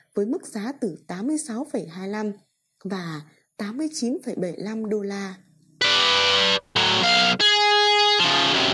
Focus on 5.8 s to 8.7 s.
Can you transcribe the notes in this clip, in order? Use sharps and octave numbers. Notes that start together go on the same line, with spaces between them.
B4 D5
A2 F#3
B1 F5
G#4
C#3 F3
F#2 C3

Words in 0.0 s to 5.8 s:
với mức giá từ 86,25 và 89,75 đô la.